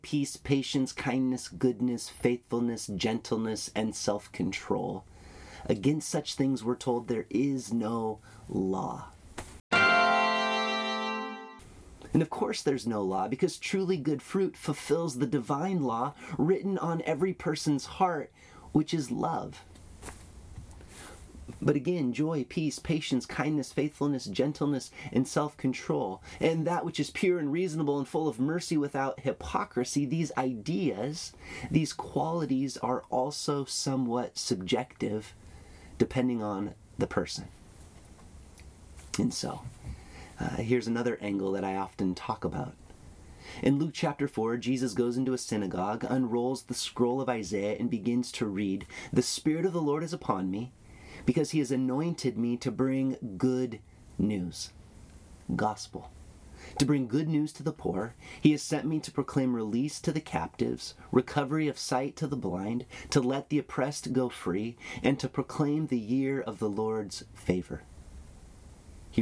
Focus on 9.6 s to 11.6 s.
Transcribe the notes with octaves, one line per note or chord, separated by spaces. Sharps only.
A3 C4 G4 F5 G5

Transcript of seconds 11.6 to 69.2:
And of course, there's no law because truly good fruit fulfills the divine law written on every person's heart, which is love. But again, joy, peace, patience, kindness, faithfulness, gentleness, and self control, and that which is pure and reasonable and full of mercy without hypocrisy, these ideas, these qualities are also somewhat subjective depending on the person. And so, uh, here's another angle that I often talk about. In Luke chapter 4, Jesus goes into a synagogue, unrolls the scroll of Isaiah, and begins to read The Spirit of the Lord is upon me because he has anointed me to bring good news, gospel. To bring good news to the poor, he has sent me to proclaim release to the captives, recovery of sight to the blind, to let the oppressed go free, and to proclaim the year of the Lord's favor. He